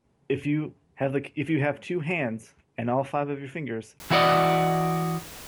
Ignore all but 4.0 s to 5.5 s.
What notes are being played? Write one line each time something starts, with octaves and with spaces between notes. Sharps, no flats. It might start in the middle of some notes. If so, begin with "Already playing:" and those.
E3 E4 F#4 C5 D5 D#5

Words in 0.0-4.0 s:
If you have like if you have two hands and all five of your fingers,